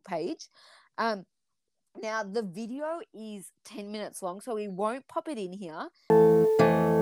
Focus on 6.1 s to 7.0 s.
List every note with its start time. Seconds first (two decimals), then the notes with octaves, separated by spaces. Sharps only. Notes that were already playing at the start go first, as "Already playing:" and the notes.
Already playing: F2 E3 A3 A4
6.59 F2 E3 A3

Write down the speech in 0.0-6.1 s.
page. Um now the video is 10 minutes long so we won't pop it in here